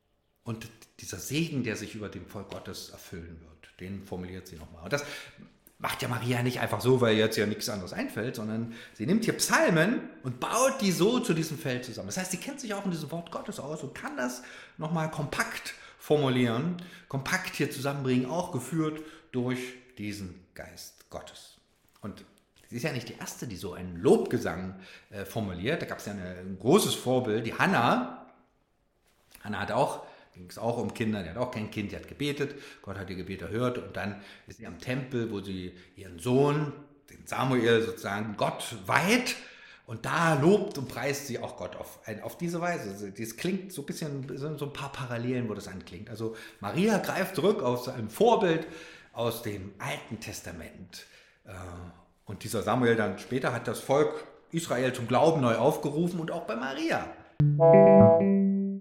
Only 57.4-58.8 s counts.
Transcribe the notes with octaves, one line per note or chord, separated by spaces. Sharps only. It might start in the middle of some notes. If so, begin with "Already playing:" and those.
Already playing: D3
E3
G3
G3
A2
G3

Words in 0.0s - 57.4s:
und dieser Segen, der sich über dem Volk Gottes erfüllen wird, den formuliert sie nochmal. Und das macht ja Maria nicht einfach so, weil jetzt ja nichts anderes einfällt, sondern sie nimmt hier Psalmen und baut die so zu diesem Feld zusammen. Das heißt, sie kennt sich auch in diesem Wort Gottes aus und kann das nochmal kompakt formulieren, kompakt hier zusammenbringen, auch geführt durch diesen Geist Gottes. Und sie ist ja nicht die erste, die so einen Lobgesang äh, formuliert. Da gab es ja eine, ein großes Vorbild, die Hannah. Hannah hat auch ging es auch um Kinder, die hat auch kein Kind, die hat gebetet, Gott hat ihr Gebet erhört und dann ist sie am Tempel, wo sie ihren Sohn, den Samuel sozusagen, Gott weiht und da lobt und preist sie auch Gott auf, auf diese Weise. Das klingt so ein bisschen, sind so ein paar Parallelen, wo das anklingt. Also Maria greift zurück auf ein Vorbild aus dem Alten Testament. Äh, und dieser Samuel dann später hat das Volk Israel zum Glauben neu aufgerufen und auch bei Maria